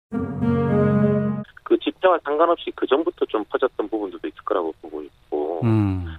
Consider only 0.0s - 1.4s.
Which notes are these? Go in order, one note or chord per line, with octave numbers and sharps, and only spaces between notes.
F#2 C#3 A#3
A#3
G#3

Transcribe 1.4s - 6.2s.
그 집회와 상관없이 그 전부터 좀 퍼졌던 부분들도 있을 거라고 보고 있고 음.